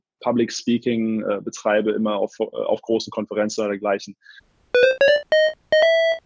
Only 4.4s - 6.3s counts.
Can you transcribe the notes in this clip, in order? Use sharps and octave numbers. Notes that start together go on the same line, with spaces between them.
B4
C5
C#5
D5
D#5
D#5
E5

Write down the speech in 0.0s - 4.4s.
Public Speaking äh, betreibe, immer auf, äh, auf großen Konferenzen oder dergleichen.